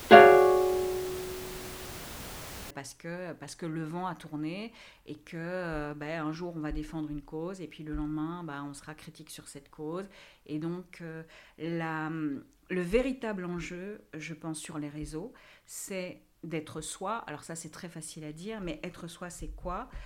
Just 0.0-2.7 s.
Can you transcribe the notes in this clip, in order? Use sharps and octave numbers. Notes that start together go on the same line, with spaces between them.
F#4 G#4 C#5 D5 F5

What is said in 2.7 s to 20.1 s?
parce, que, parce que le vent a tourné et que ben, un jour, on va défendre une cause et puis le lendemain, ben, on sera critique sur cette cause. Et donc, la, le véritable enjeu, je pense, sur les réseaux, c'est d'être soi. Alors ça, c'est très facile à dire, mais être soi, c'est quoi?